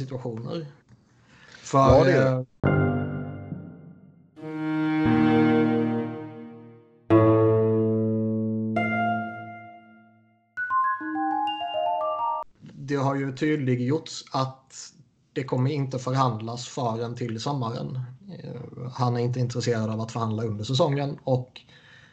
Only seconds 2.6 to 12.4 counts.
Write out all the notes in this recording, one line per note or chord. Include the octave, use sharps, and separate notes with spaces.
G1 C3 F5
D#3
A#2
A2
F5
F#6
C6
G#6
D#4
G5
G#5
F7
F5
D#5
A5
D6
A#5